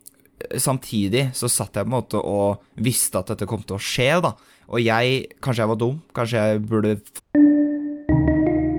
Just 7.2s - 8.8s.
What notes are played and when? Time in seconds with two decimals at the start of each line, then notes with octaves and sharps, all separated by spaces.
7.35 D4
8.09 D2 C3 D#3 D#4
8.28 D#4
8.47 F4